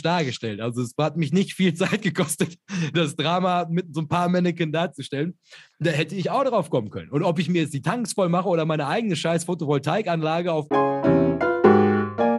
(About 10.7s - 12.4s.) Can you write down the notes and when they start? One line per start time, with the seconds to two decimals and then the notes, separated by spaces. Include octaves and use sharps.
10.71 C#3 G#4 C#5 G#5 C6
11.03 E2 C3 C#4 E4
11.41 F4 B4 F5
11.64 G#2 G#3 F#4 G4 A#4
12.18 A#3 D5 G#5